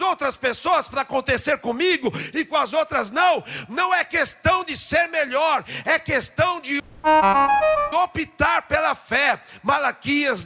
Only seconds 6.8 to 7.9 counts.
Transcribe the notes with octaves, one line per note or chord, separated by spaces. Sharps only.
D#4
G3
C#4
G#5
D#5
D5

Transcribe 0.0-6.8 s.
outras pessoas para acontecer comigo e com as outras não. Não é questão de ser melhor, é questão de